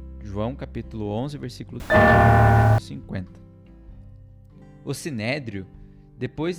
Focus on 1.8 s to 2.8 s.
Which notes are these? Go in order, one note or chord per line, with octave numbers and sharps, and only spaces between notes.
D1 A#2 D#5 A6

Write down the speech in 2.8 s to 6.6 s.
50. O Sinédrio, depois